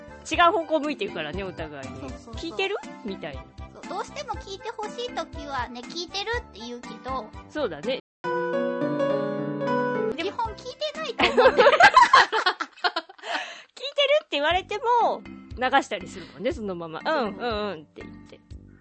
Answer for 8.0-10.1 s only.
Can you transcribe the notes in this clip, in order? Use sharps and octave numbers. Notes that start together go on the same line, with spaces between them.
F3 B4
B3 C#5
D3 D5
C#5
G#3 D5
D3
C#5
B3 B4
G#3 A4